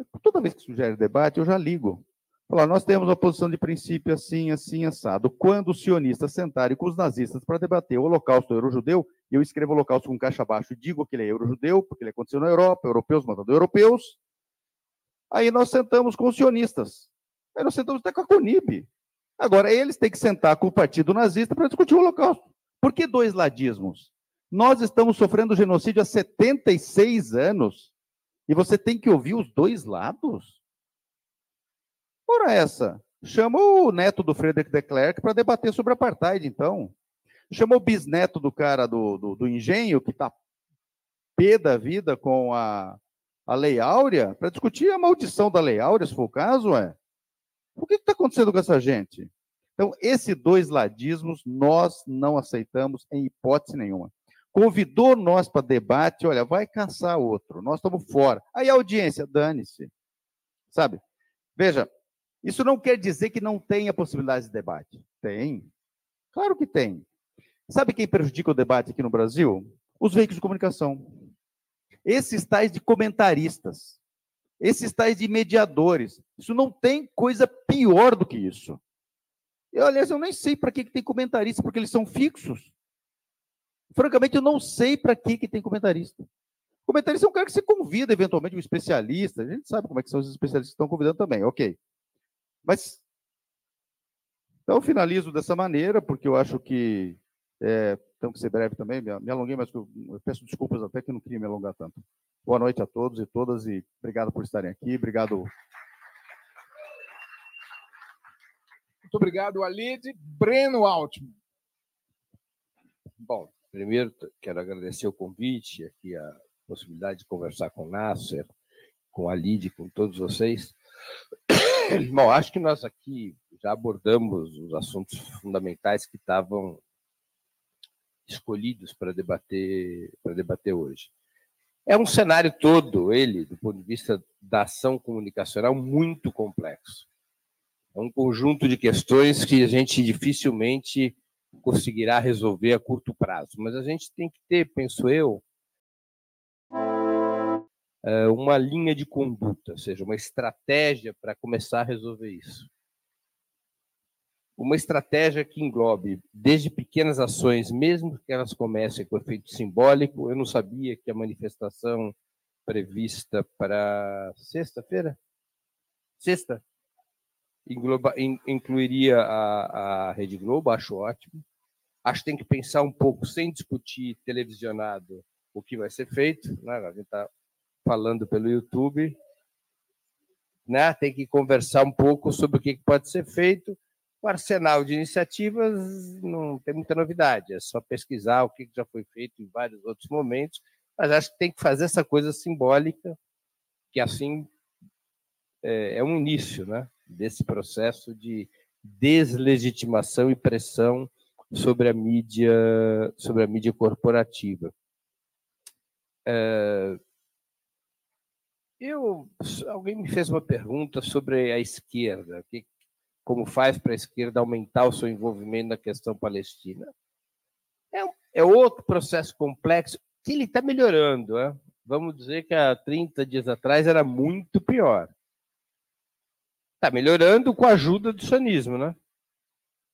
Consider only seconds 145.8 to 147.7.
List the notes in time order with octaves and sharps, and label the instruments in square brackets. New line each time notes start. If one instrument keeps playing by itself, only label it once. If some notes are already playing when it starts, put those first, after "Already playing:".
[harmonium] A2 C4 E4